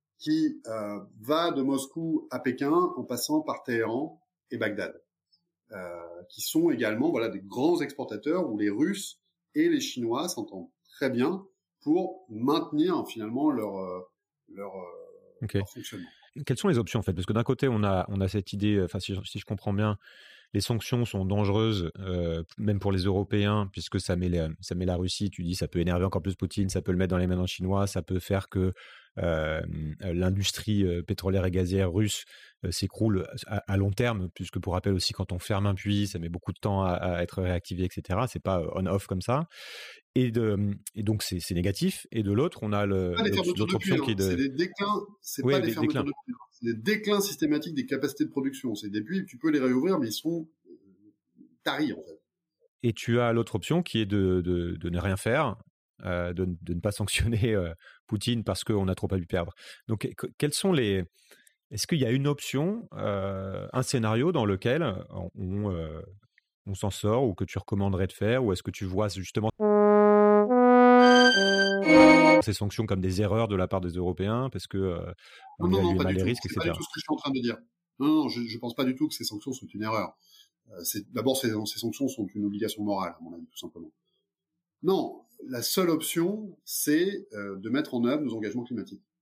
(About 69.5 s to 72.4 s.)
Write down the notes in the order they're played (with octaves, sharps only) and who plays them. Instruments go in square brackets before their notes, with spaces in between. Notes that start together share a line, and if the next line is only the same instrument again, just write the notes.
[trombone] G#3
B3
[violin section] G6
[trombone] G3
[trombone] E3 [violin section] C4 D#4 C#7